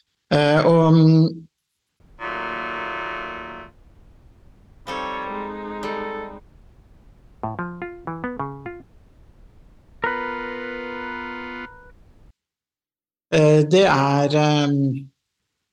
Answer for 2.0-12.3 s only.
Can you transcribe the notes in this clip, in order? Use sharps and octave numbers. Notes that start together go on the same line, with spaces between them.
D#2 A#2 F#3 A3
F3 G3 C4 D#4 A4 C#5
G#3 D#4
G3 A4
A2
F3
F4
E3
B3
C#3
F4
B3 F4 A#4 B4